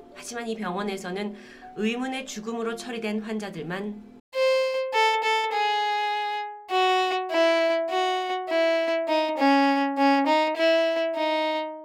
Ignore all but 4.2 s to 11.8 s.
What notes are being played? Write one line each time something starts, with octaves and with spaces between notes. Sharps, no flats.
C5
A4
A4
G#4
F#4
E4
F#4
E4
D#4
C#4
C#4
D#4
E4
D#4